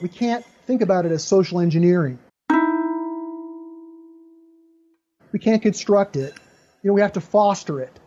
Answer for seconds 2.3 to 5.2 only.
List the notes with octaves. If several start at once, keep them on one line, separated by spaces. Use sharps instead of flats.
D#4 E4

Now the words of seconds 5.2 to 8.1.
We can't construct it. You know, we have to foster it.